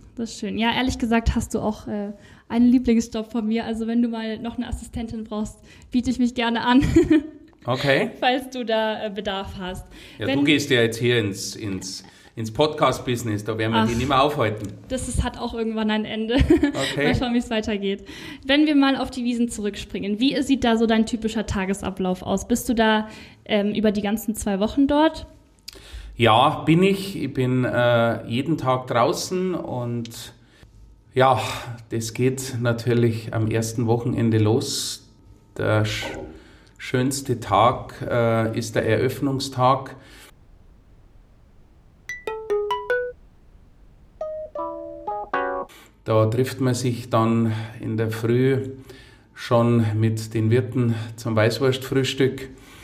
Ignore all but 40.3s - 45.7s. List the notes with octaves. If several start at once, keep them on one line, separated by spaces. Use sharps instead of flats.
B6
A4
G#4
B5
B4
D#5
E4 D5
G#4 D#5
C#4 F#4 G4 B4 C#5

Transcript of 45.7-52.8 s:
Da trifft man sich dann in der Früh schon mit den Wirten zum Weißwurstfrühstück